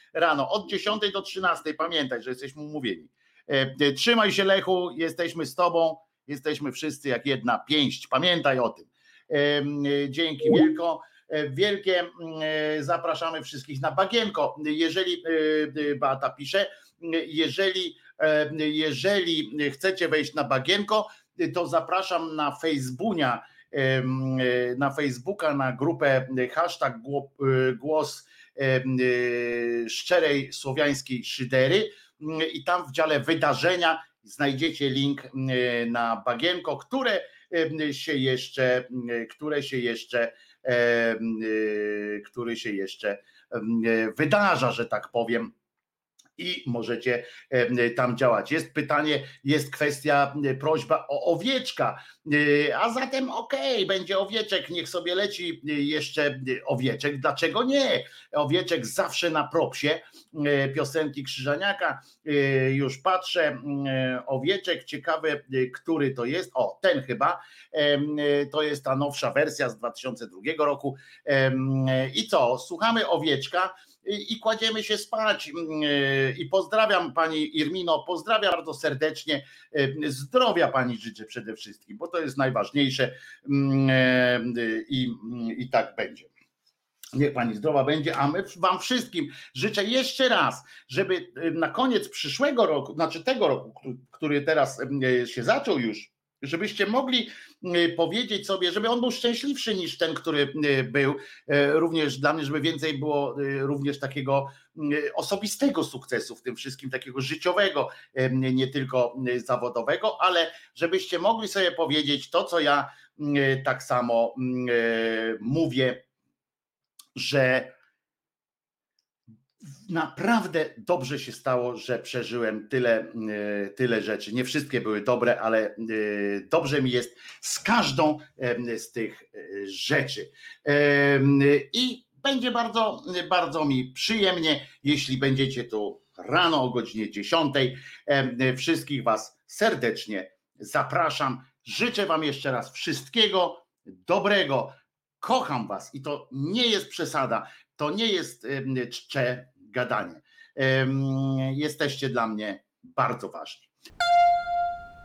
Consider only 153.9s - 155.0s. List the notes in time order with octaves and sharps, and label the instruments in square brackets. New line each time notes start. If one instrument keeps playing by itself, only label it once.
[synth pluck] F5